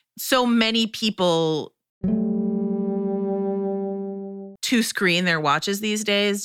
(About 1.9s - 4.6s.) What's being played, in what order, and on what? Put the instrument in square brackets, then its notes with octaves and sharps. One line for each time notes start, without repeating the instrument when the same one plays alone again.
[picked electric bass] F#3 A3 [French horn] G3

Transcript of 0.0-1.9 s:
so many people